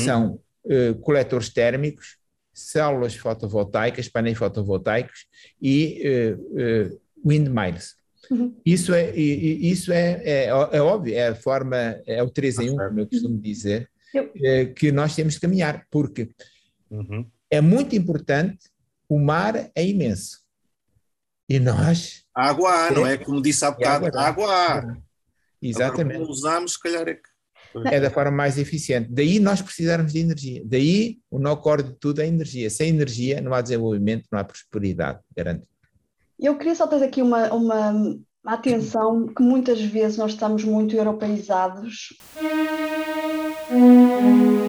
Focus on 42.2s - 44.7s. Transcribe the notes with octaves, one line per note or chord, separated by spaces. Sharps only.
D#4
B3
G#3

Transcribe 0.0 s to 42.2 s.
são uh, coletores térmicos, células fotovoltaicas, painéis fotovoltaicos e uh, uh, windmills. Uhum. Isso, é, isso é, é, é, óbvio, é a forma, é o 3 em 1, como eu costumo dizer, é, que nós temos de caminhar, porque uhum. é muito importante, o mar é imenso. E nós. Água há, não é? Como disse há bocado, água, água há. Exatamente. Agora, usamos, se calhar é que. É da forma mais eficiente. Daí nós precisarmos de energia. Daí o nó core de tudo é energia. Sem energia não há desenvolvimento, não há prosperidade, garanto. Eu queria só trazer aqui uma, uma atenção que muitas vezes nós estamos muito europeizados